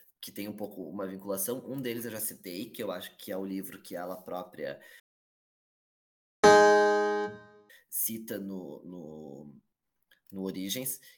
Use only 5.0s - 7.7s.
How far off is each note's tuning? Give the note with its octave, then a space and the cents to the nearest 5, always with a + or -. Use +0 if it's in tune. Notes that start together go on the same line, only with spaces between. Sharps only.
G#3 +0 D#4 +0 G#4 +0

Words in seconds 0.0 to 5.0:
que tem um pouco uma vinculação. Um deles eu já citei que eu acho que é o livro que ela própria